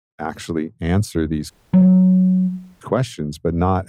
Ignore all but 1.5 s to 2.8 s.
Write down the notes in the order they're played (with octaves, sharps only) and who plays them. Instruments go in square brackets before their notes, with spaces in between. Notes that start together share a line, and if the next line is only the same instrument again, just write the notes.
[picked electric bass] F#3